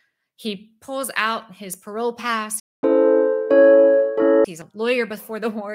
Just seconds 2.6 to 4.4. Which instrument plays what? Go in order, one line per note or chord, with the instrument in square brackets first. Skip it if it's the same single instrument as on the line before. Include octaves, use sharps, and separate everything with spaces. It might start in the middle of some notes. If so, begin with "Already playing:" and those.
[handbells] C#4 E4 A4 C5
C#4 E4 A4 C#5
C#4 E4 A4 C#5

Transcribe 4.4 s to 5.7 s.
He's a lawyer before the war.